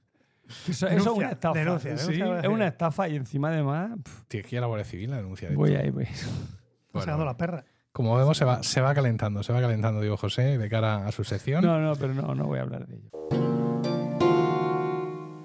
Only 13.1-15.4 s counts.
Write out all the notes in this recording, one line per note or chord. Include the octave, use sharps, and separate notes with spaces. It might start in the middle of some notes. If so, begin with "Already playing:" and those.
D#2
A#2 C#3 E3 A#3 C4 E4 F#4
F3 D4 D6
D#3 F3 G#3 F4 F#4